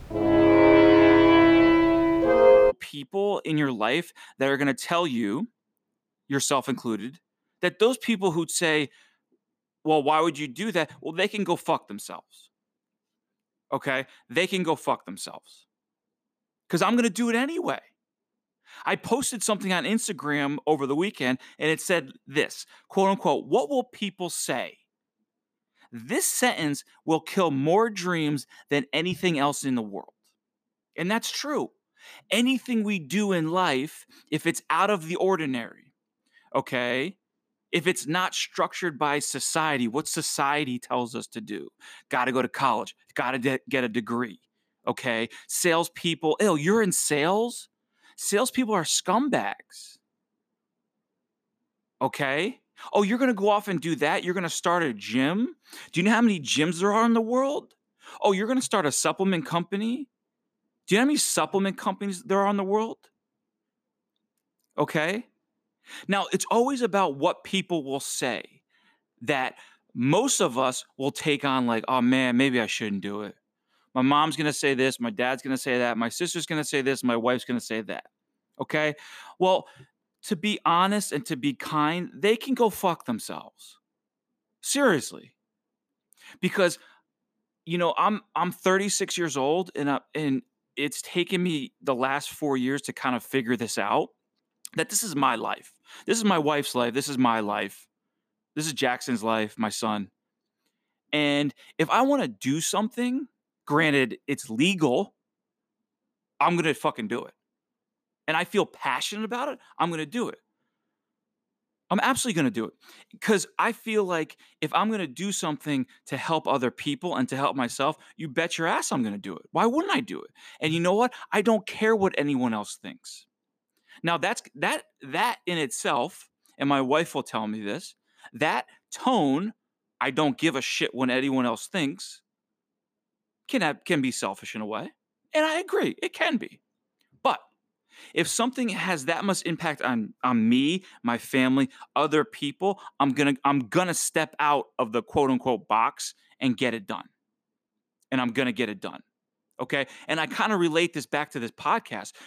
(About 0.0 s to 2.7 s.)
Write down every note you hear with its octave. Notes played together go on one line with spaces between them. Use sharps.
G#2 C#3 E4
A#3 G#4 C5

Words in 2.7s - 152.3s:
people in your life that are going to tell you yourself included that those people who'd say well why would you do that? Well they can go fuck themselves okay? They can go fuck themselves because i'm going to do it anyway. I posted something on Instagram over the weekend and it said this quote unquote, what will people say? This sentence will kill more dreams than anything else in the world. And that's true. Anything we do in life, if it's out of the ordinary, okay, if it's not structured by society, what society tells us to do, got to go to college, got to de- get a degree, okay? Salespeople, oh, you're in sales? Salespeople are scumbags. Okay? Oh, you're going to go off and do that? You're going to start a gym? Do you know how many gyms there are in the world? Oh, you're going to start a supplement company? Do you know how many supplement companies there are in the world? Okay? Now, it's always about what people will say that most of us will take on, like, oh man, maybe I shouldn't do it. My mom's going to say this. My dad's going to say that. My sister's going to say this. My wife's going to say that. Okay. Well, to be honest and to be kind, they can go fuck themselves. Seriously. Because you know, I'm I'm 36 years old and I, and it's taken me the last 4 years to kind of figure this out that this is my life. This is my wife's life. This is my life. This is Jackson's life, my son. And if I want to do something, Granted, it's legal. I'm going to fucking do it. And I feel passionate about it. I'm going to do it. I'm absolutely going to do it because I feel like if I'm going to do something to help other people and to help myself, you bet your ass I'm going to do it. Why wouldn't I do it? And you know what? I don't care what anyone else thinks. Now that's that that in itself, and my wife will tell me this, that tone, I don't give a shit what anyone else thinks, can have, can be selfish in a way, and I agree, it can be. If something has that much impact on on me, my family, other people, I'm gonna I'm gonna step out of the quote unquote box and get it done, and I'm gonna get it done. Okay, and I kind of relate this back to this podcast